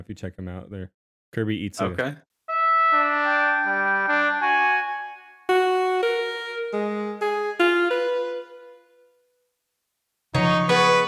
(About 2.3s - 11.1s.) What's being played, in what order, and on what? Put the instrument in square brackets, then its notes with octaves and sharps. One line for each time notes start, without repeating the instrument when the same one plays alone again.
[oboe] E5
[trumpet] D4
[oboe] G5
[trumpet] G3
D4
[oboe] F#4 [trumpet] G#5
[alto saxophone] F#4
A#4
G#3
G#4
F4
B4
[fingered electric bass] C#3 F3 [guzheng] F#3 [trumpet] D#4 [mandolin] C#5
[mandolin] B3 [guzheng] G#4 C#5 [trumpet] B4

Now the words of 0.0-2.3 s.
If you check them out, there Kirby eats a, Okay.